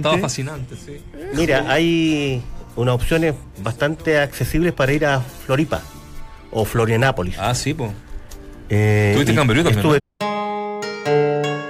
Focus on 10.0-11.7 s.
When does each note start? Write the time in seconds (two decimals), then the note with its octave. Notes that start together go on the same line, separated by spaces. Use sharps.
10.21 G#3
10.82 A#4
11.05 D3
11.44 C#5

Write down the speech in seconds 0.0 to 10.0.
Tostado fascinante, sí. Mira, hay unas opciones bastante accesibles para ir a Floripa o Florianápolis. Ah, sí, pues. Eh, ¿Estuviste en Camboriú también, Estuve, no?